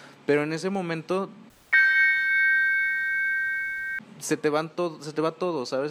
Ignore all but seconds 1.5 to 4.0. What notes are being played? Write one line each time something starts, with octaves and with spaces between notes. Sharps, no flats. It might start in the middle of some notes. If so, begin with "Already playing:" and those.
G6 A#6 C#7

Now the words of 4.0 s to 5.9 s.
se te van todo, se te va todo, ¿sabes?